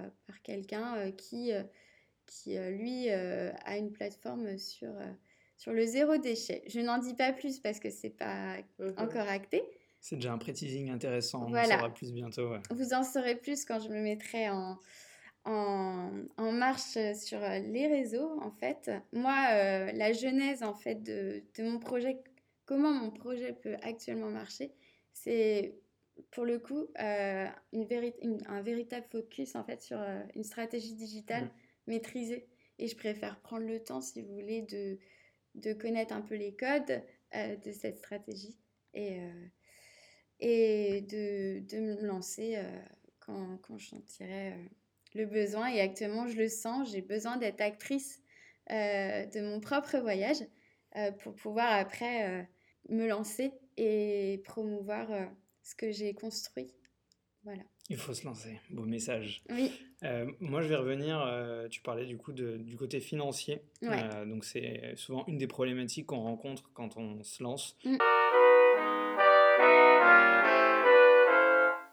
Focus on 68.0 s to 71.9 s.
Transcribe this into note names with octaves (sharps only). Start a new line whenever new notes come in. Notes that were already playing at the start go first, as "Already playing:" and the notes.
Already playing: F#4 A#4 D5
D#4 F#4 B4
G#3 B3 D#4
D#4 G4 B4 D5
B3 D#4 F#4 B4 E5
G3 A#3 C#4 F4
A3 C#4 E4 G4 C5
D4 F#4 B4
C#4 E4 A4 C5 F5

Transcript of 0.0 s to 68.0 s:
par quelqu'un qui, qui, lui, a une plateforme sur, sur le zéro déchet. Je n'en dis pas plus parce que c'est pas mhm. encore acté. C'est déjà un pré-teasing intéressant, on en saura plus bientôt. Vous en saurez plus quand je me mettrai en, en, en, marche sur les réseaux, en fait. Moi, euh, la genèse, en fait, de, de, mon projet, comment mon projet peut actuellement marcher, c'est pour le coup euh, une un véritable focus, en fait, sur euh, une stratégie digitale mmh. maîtrisée. Et je préfère prendre le temps, si vous voulez, de, de connaître un peu les codes de cette stratégie. Et et de, me lancer euh, quand, quand j'en tirais euh, le besoin. Et actuellement, je le sens, j'ai besoin d'être actrice euh, de mon propre voyage pour pouvoir après me lancer et promouvoir ce que j'ai construit. Voilà. Il faut se lancer, beau message. Oui. Euh, moi, je vais revenir, euh, tu parlais du coup de, du côté financier. Euh, donc, c'est souvent une des problématiques qu'on rencontre quand on se lance, mm.